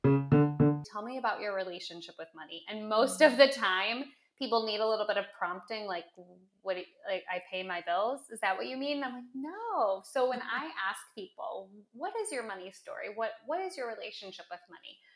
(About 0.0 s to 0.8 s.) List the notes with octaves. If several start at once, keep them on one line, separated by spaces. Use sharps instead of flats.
C#3
D3
D3